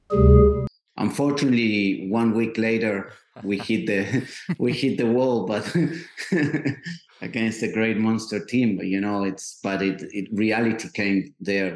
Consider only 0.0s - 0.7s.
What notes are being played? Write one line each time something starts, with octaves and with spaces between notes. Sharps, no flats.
D2 C3 G3 G#4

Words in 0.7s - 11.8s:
unfortunately one week later we hit the we hit the wall but against a great Munster team you know it's but it, it reality came there.